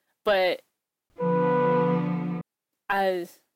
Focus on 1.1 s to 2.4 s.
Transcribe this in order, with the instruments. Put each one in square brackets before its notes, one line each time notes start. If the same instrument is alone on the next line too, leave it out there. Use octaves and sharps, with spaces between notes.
[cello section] D3 F3 B3 [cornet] B4